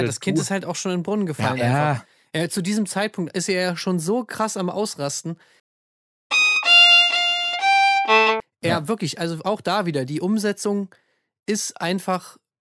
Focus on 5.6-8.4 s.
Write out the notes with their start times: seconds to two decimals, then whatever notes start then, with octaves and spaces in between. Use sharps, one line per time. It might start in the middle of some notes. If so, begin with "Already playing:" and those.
6.31 D#6
6.65 F5
7.12 F5
7.60 G5
8.07 A3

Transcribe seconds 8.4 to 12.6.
Er Ja. wirklich, also auch da wieder, die Umsetzung ist einfach,